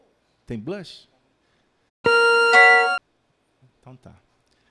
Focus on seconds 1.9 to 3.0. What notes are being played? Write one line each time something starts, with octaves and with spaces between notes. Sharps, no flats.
A#4 F6
C#5 F#5 B6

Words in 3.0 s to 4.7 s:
Então tá.